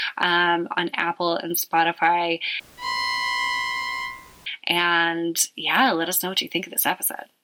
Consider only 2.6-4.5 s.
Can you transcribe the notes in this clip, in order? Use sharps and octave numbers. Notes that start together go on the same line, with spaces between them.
B5 C6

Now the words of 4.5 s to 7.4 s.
And yeah, let us know what you think of this episode.